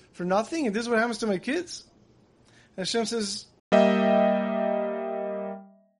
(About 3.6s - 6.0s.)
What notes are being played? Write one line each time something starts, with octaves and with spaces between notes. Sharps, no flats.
G3 A#3 D#5 E5 G5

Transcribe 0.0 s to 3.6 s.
for nothing? And this is what happens to my kids? And Hashem says,